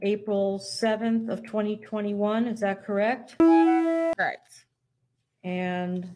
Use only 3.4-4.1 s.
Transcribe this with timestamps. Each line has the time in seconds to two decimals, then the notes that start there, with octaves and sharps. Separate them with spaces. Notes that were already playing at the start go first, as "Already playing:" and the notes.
Already playing: E4
3.48 G#5
3.66 F#5
3.84 E5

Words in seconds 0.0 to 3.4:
April 7th of 2021, is that correct?